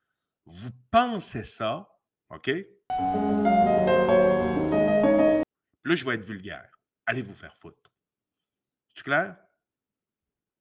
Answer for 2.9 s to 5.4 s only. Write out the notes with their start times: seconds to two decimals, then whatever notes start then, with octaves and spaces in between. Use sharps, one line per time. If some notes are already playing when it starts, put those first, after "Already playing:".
Already playing: F#5
2.98 F#2
3.14 G#3
3.29 G#3
3.45 F#3 F5
3.61 D#2
3.67 D#5
3.77 F#3
3.87 C5
3.93 F#3
4.08 D#2 C#5
4.24 F#3
4.40 D#2
4.56 D#3
4.72 G#3 D#5
4.88 G#3 D#5
5.03 D#3 C#5
5.19 D#3 D#5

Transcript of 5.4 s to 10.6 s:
là, je vais être vulgaire. Allez vous faire foutre. C'est clair?